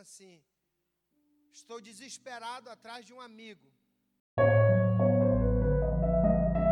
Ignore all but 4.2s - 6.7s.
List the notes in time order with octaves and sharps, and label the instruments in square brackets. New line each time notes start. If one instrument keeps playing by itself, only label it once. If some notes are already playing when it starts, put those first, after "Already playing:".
[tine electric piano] A2 [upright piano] C#5
[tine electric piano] F#3
[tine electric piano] B3 [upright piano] C#5
[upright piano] C5
[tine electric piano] A1
[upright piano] B4
[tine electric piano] D3 [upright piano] B4
[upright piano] D#5
[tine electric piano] F3
[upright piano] E5
[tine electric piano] G#3 [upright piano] D#5
[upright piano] E5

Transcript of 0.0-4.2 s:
assim: Estou desesperado atrás de um amigo